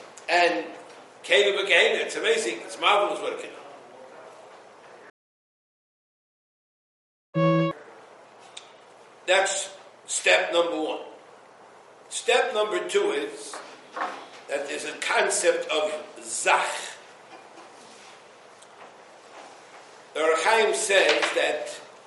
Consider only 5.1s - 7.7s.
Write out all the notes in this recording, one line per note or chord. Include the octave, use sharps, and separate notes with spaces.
E3 C#5